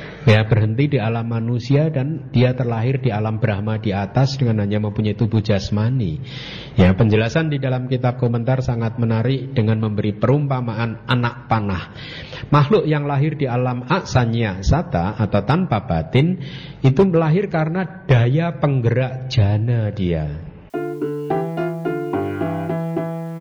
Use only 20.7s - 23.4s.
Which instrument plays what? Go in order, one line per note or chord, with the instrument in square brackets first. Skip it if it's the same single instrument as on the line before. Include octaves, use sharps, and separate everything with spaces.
[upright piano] D3 F4
D3
E3 G4
E3 F4
D3 F4
G2
E3
E3
E3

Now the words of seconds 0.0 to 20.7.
Ya, berhenti di alam manusia dan dia terlahir di alam Brahma di atas dengan hanya mempunyai tubuh jasmani. Ya, penjelasan di dalam kitab komentar sangat menarik dengan memberi perumpamaan anak panah. Makhluk yang lahir di alam aksanya sata atau tanpa batin itu melahir karena daya penggerak jana dia.